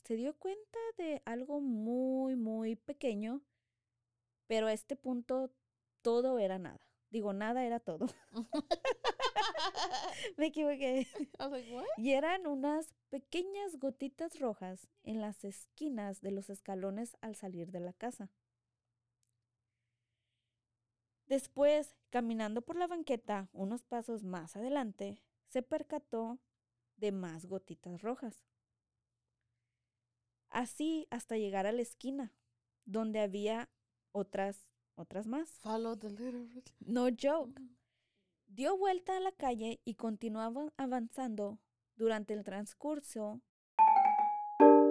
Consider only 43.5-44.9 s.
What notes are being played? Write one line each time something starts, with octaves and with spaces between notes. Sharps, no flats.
A5
G#5
G5
G#5
G#5
D4 G4 A#4 D5 A5